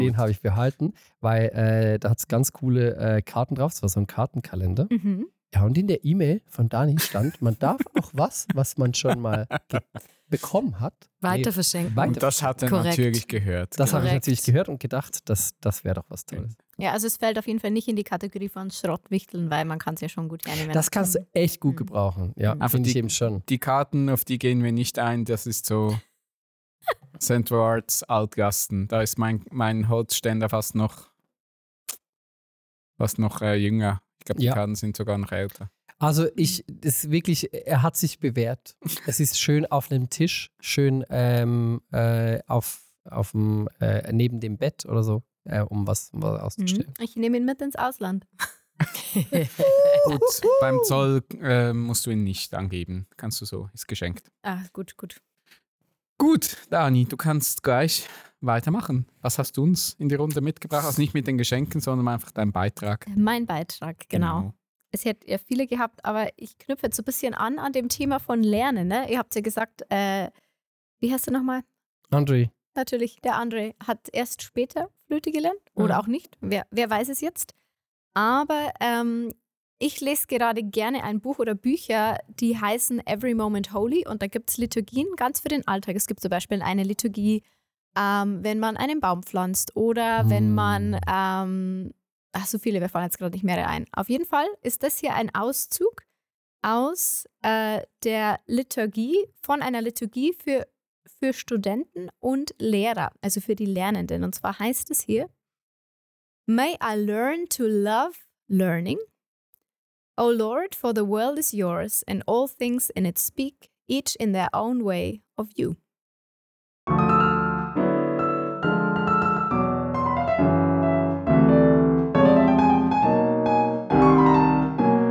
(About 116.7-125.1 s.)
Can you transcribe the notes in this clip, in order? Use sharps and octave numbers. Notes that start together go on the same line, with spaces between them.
D2 D3 F3 C#6
D#6
E6
F6
D3 F#3 B3 E4
E6
D3 F3 G#3 F6
F6
E6
E6
E6
E2 B2 F#3 D6
C6
B5
F5
E5
F#2 C#3 E3
E5
D2 C3 E3 A3 E5
D5
E2 C3 F3 G#3 C#5
D5
E5
G5
G#5
G5
G#5
B2 F#3 A#3 D#4 A5
G#5
C2 C3 D#3 G3 G#5
C#6
C6
B5
A#5
A5
B2 F#3 A#3 G#5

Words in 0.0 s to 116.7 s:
den habe ich behalten, weil äh, da hat es ganz coole äh, Karten drauf. Es war so ein Kartenkalender. mhm. Ja, und in der E-Mail von Dani stand, man darf auch was, was man schon mal bekommen hat, Weiter verschenken. weiter Und das hat er Korrekt. natürlich gehört. Das habe ich natürlich gehört und gedacht, das, das wäre doch was Tolles. Ja, also es fällt auf jeden Fall nicht in die Kategorie von Schrottwichteln, weil man kann es ja schon gut hernehmen. Das kannst du echt gut Mhm. gebrauchen. Ja, Einfach finde ich die- eben schon. Die Karten, auf die gehen wir nicht ein, das ist so Central Arts Altgasten. Da ist mein, mein Holzständer fast noch, fast noch äh, jünger. Ich glaube, die Ja. Karten sind sogar noch älter. Also ich, das ist wirklich, er hat sich bewährt. es ist schön auf einem Tisch, schön ähm, äh, auf, auf dem, äh, neben dem Bett oder so, äh, um was, um was auszustellen. Mhm. Ich nehme ihn mit ins Ausland. Gut, beim Zoll äh, musst du ihn nicht angeben. Kannst du so, ist geschenkt. Ah, gut, gut. Gut, Dani, du kannst gleich weitermachen. Was hast du uns in die Runde mitgebracht? Also nicht mit den Geschenken, sondern einfach deinen Beitrag. Mein Beitrag, genau. Es hätte ja viele gehabt, aber ich knüpfe jetzt so ein bisschen an an dem Thema von Lernen. Ne? Ihr habt ja gesagt, äh, wie heißt du nochmal? Andre, natürlich, der andere hat erst später Flöte gelernt oder Mhm. auch nicht. Wer, wer weiß es jetzt? Aber ähm, ich lese gerade gerne ein Buch oder Bücher, die heißen Every Moment Holy und da gibt es Liturgien ganz für den Alltag. Es gibt zum Beispiel eine Liturgie, ähm, wenn man einen Baum pflanzt oder wenn Hm. man, ähm, ach so viele, mir fallen jetzt gerade nicht mehr ein. Auf jeden Fall ist das hier ein Auszug aus äh, der Liturgie, von einer Liturgie für, für Studenten und Lehrer, also für die Lernenden. Und zwar heißt es hier, May I learn to love learning. O Lord, for the world is yours, and all things in it speak, each in their own way of you.